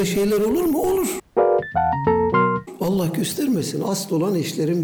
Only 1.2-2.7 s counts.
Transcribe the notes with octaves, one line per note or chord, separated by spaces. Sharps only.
F#4 G#4 A#4 B4 D5 F5
A6
E2 F5 F#5 A5
C#3 A#5
C2 F2 A#3 A4 A#5
B2 F#3 A#4 C6 F6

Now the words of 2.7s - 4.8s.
Allah göstermesin. Asıl olan eşlerin